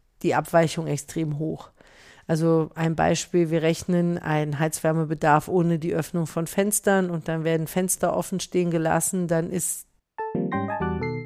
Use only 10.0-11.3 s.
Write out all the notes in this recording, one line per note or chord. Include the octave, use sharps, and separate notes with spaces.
A4 A5
D#3 F3 G3 A#3 C4
G#2 G3 C#4 G5 C6 A#6
D#5 G#5 A5
E2 G3 F#4 A5 D6 F#6
B2 D#3 A4 C7